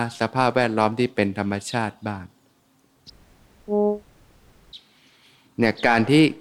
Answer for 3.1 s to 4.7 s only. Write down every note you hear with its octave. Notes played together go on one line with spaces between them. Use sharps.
G#3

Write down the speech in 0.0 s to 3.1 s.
สภาพแวดล้อมที่เป็นธรรมชาติบ้าง